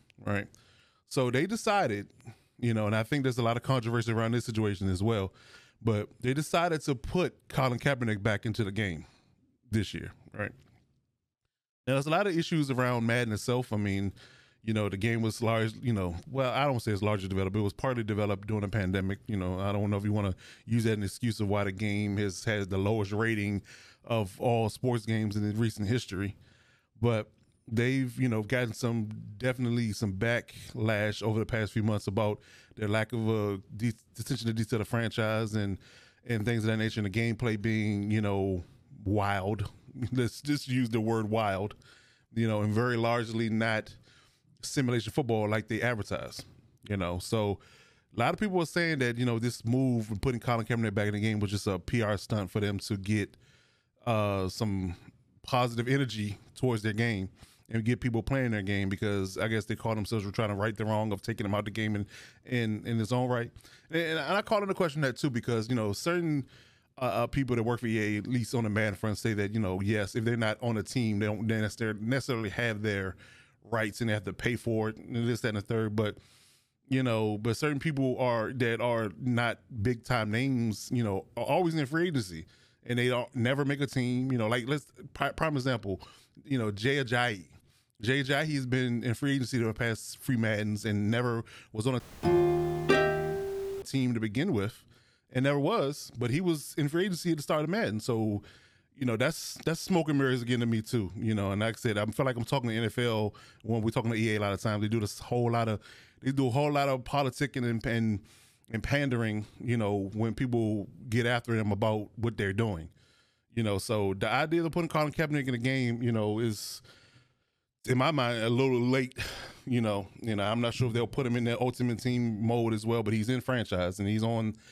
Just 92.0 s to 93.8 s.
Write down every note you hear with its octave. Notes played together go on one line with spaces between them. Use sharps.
D#2 F4
G4 D#5 E5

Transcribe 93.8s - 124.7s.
team to begin with, and never was. But he was in free agency at the start of Madden, so you know that's that's smoke and mirrors again to me too. You know, and like I said, I feel like I'm talking to NFL when we're talking to EA a lot of times. They do this whole lot of they do a whole lot of politicking and and, and pandering. You know, when people get after them about what they're doing. You know, so the idea of putting Colin Kaepernick in the game, you know, is in my mind a little late. You know, you know, I'm not sure if they'll put him in their ultimate team mode as well, but he's in franchise and he's on